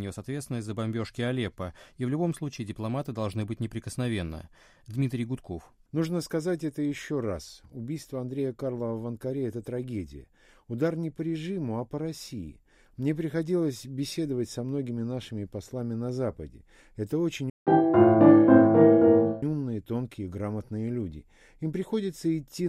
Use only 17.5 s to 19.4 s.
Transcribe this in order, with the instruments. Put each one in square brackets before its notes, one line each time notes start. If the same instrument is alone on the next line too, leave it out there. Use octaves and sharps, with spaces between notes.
[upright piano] E3 G4 G5
A2 F4 F5
E3 D4 D5
A2 C4 C5
E3 A#3 A#4
A2 A#3 A#4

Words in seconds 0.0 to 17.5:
нес ответственность за бомбежки Алеппо, и в любом случае дипломаты должны быть неприкосновенны. Дмитрий Гудков. Нужно сказать это еще раз. Убийство Андрея Карлова в Анкаре– это трагедия. Удар не по режиму, а по России. Мне приходилось беседовать со многими нашими послами на Западе. Это очень